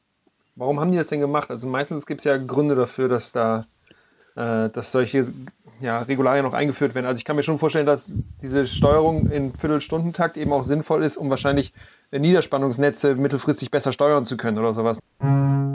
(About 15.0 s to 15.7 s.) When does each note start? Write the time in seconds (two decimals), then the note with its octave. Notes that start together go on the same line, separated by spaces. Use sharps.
15.25 C#3